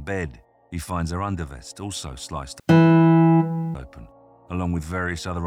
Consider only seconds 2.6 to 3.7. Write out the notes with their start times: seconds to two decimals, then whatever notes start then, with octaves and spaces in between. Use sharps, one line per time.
2.69 E3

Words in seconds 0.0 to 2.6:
bed, he finds her undervest also sliced